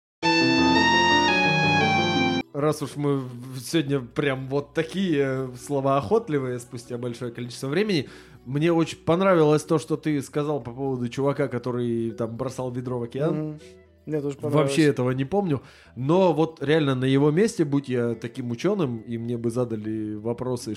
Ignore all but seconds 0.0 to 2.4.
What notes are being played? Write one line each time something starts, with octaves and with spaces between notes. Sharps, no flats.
E3 A5
C3
F2
A3 A#5
F3
D4
F#3 G#5
D#3
G2
A3 G5
F3
C4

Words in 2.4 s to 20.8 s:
Раз уж мы сегодня прям вот такие слова охотливые спустя большое количество времени, мне очень понравилось то, что ты сказал по поводу чувака, который там бросал ведро в океан. Мгм. Мне тоже понравилось. Вообще этого не помню. Но вот реально на его месте, будь я таким ученым, и мне бы задали вопросы,